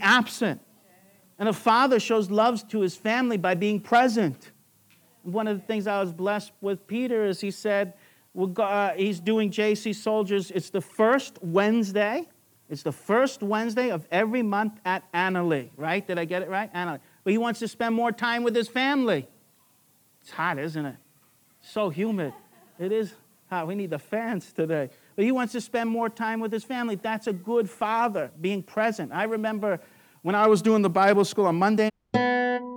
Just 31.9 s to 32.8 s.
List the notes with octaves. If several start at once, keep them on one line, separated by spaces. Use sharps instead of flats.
B3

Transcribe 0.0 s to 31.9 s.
absent. And a father shows love to his family by being present. One of the things I was blessed with Peter is he said, well, uh, he's doing JC Soldiers. It's the first Wednesday it's the first Wednesday of every month at Annerley, right? Did I get it right? Annerley. But he wants to spend more time with his family. It's hot, isn't it? So humid. It is hot. We need the fans today. But he wants to spend more time with his family. That's a good father, being present. I remember when I was doing the Bible school on Monday